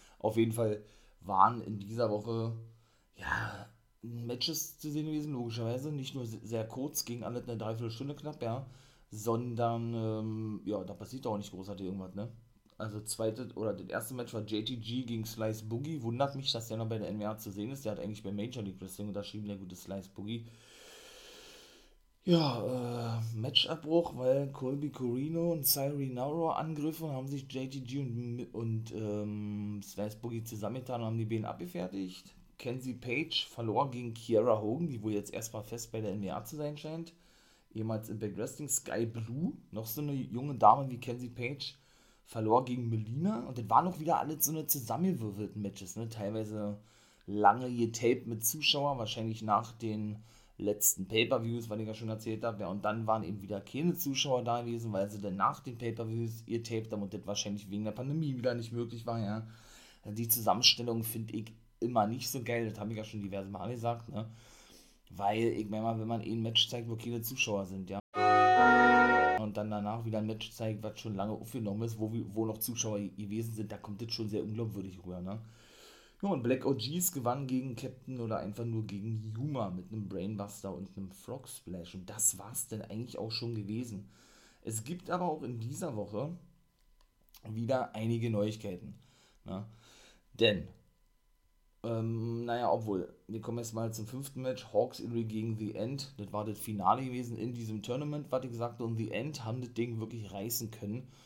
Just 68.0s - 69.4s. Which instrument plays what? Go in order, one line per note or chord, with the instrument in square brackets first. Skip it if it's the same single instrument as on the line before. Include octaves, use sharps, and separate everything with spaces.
[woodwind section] G#2 D#6 [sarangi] F#4
[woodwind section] D2 A#4 [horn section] B3